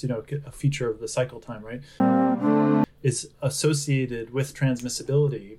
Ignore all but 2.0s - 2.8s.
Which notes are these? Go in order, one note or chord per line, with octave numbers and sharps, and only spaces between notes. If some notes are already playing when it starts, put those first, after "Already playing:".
Already playing: A#2 G3 A#3 C4
D3 A3 C4 D4